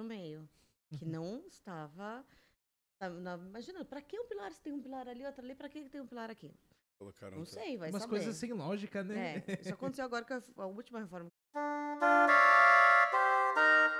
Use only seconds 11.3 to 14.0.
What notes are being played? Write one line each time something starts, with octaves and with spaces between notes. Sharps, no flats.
D4
D4 F4
C#5 D5 E5 F5
G4 C5
D#4 A#4 A#5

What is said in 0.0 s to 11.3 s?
meio que uhum. não estava imagina, para que um pilar se tem um pilar ali, outro ali, para que tem um pilar aqui? Colocaram não sei, vai Umas saber. coisas sem lógica, né? É, isso aconteceu agora que a última reforma